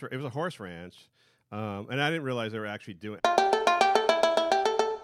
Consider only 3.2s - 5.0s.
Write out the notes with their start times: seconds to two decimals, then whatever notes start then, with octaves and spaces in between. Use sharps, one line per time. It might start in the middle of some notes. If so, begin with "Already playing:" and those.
3.24 F4
3.38 G4
3.53 A4
3.67 F4
3.81 G4
3.95 A4
4.09 E4
4.23 E4
4.37 E4
4.52 G4
4.65 A4
4.79 A4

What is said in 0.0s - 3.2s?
It was a horse ranch, um, and I didn't realize they were actually doing.